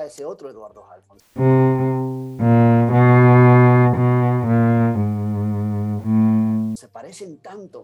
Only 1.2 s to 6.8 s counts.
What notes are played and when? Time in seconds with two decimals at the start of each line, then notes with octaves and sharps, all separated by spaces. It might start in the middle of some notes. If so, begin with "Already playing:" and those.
1.38 C3
2.41 A#2
2.92 B2
3.97 B2
4.47 A#2
4.99 G#2
6.02 A2